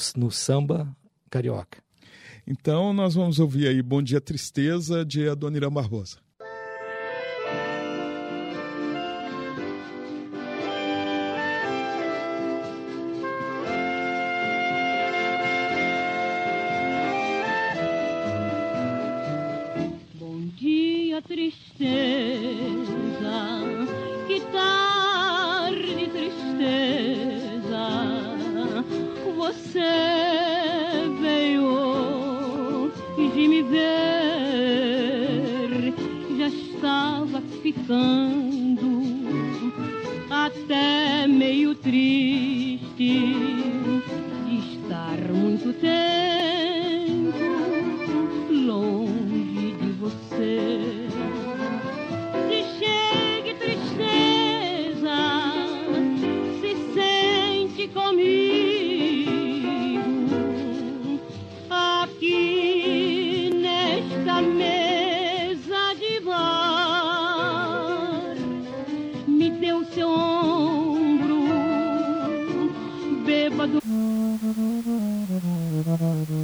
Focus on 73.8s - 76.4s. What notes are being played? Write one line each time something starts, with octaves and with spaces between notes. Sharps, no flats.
A3
A3
A3
A#3
A#3
G#3
F#3
F3
E3
D#3
E3
E3
D#3
D#3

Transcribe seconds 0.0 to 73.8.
no samba carioca. Então nós vamos ouvir aí Bom Dia Tristeza de Adoniran Barbosa. Ficando até meio triste estar muito tempo longe de você. Do